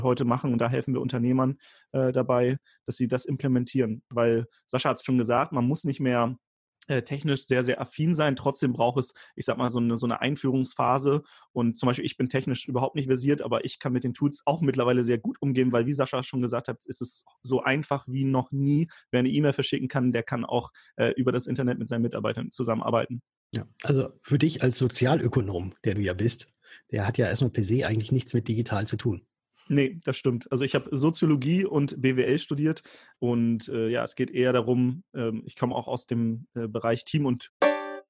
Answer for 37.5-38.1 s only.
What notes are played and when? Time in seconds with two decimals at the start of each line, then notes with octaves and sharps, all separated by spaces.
37.62 D4 G4 C#5